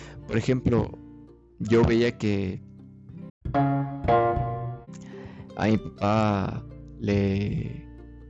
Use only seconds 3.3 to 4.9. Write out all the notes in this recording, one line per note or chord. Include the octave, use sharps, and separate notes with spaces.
B2
C#3
G2
A#2
B2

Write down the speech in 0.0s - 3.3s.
Por ejemplo, yo veía que